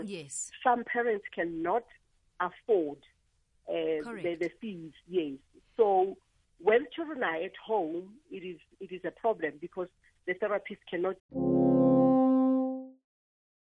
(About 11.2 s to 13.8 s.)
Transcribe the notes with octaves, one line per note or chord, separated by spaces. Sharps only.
C#2 C#3 F3 C4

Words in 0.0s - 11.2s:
yes. some parents cannot afford uh, the, the fees. Yes. So when children are at home, it is it is a problem because the therapist cannot